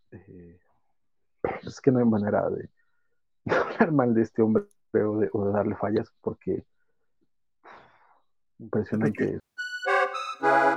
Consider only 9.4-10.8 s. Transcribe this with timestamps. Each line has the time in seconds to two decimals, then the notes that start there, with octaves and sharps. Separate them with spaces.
9.58 F#6
9.87 G4 C5 C#5 F#5
10.14 D#6 E6
10.42 C#3 C#4 E4 G#4 B4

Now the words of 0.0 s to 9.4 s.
eh, es que no hay manera de, de hablar mal de este hombre o de, o de darle fallas porque impresionante